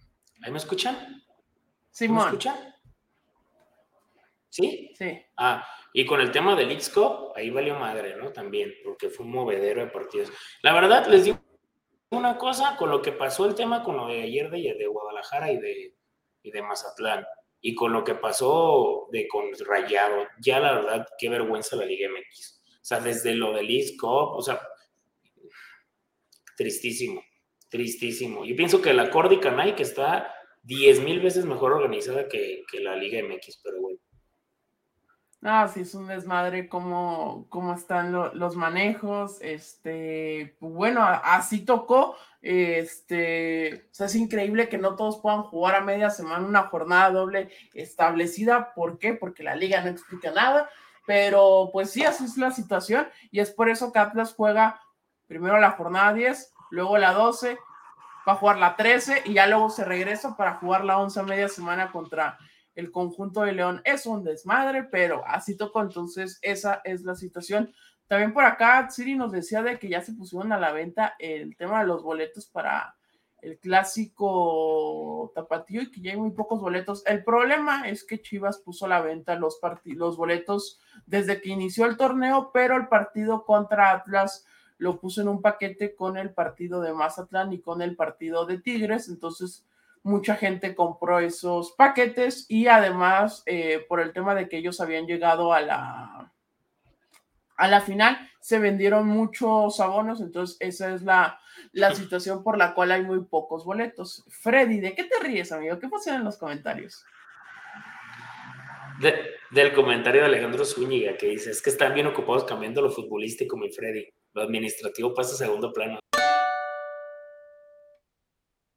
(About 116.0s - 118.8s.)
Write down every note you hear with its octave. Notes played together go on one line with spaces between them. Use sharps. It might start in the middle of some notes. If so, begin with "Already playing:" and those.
D5 F#5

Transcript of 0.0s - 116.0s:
¿Ahí me escuchan? Simón. ¿Me escuchan? ¿Sí? Sí. Ah, y con el tema del IXCO, ahí valió madre, ¿no? También, porque fue un movedero de partidos. La verdad, les digo una cosa con lo que pasó el tema con lo de ayer de, de Guadalajara y de, y de Mazatlán, y con lo que pasó de con Rayado, ya la verdad, qué vergüenza la Liga MX. O sea, desde lo del IXCO, o sea, tristísimo. Tristísimo. Yo pienso que la Cordy Canay que está 10 mil veces mejor organizada que, la Liga MX, pero bueno. Ah, sí, es un desmadre cómo, cómo están los manejos. Este, bueno, así tocó. Este, es increíble que no todos puedan jugar a media semana una jornada doble establecida. ¿Por qué? Porque la liga no explica nada. Pero pues sí, así es la situación. Y es por eso que Atlas juega primero la jornada 10, luego la 12, va a jugar la 13 y ya luego se regresa para jugar la 11 a media semana contra el conjunto de León. Es un desmadre, pero así tocó, entonces esa es la situación. También por acá, Siri nos decía de que ya se pusieron a la venta el tema de los boletos para el clásico tapatío y que ya hay muy pocos boletos. El problema es que Chivas puso a la venta los, los boletos desde que inició el torneo, pero el partido contra Atlas lo puso en un paquete con el partido de Mazatlán y con el partido de Tigres, entonces mucha gente compró esos paquetes y además eh, por el tema de que ellos habían llegado a la a la final se vendieron muchos abonos, entonces esa es la, la situación por la cual hay muy pocos boletos. Freddy, ¿de qué te ríes, amigo? ¿Qué pasa en los comentarios? del comentario de Alejandro Zúñiga que dice, es que están bien ocupados cambiando lo futbolístico, mi Freddy. Lo administrativo pasa a segundo plano.